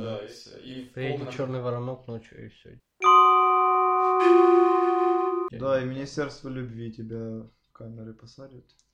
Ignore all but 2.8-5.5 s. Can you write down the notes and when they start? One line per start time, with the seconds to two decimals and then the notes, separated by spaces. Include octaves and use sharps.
3.02 F#4 C6 D#6 D7
4.21 F4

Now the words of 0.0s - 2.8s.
да, и все. И в Приедет полном- черный воронок ночью, и все.